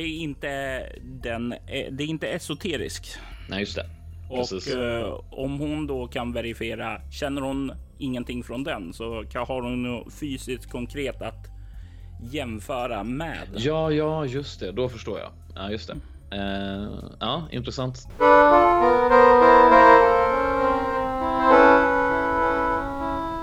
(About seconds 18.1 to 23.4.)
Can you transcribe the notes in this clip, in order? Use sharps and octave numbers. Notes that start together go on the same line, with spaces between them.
D4 A4 B4
F4 A4
B3 A#4
B3 A#4 C5
E4 A#4 C5
A#3 A#4 C5
A4
C#4
C4
C4
E4
C5
C#4 A4 B4
C#4
E4
C#4
C#4
E4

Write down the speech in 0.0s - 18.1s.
är inte den. Eh, det är inte esoterisk. Nej, just det. Och eh, om hon då kan verifiera, känner hon ingenting från den så kan, har hon något fysiskt konkret att jämföra med. Ja, ja, just det. Då förstår jag. Ja, just det. Eh, ja, intressant.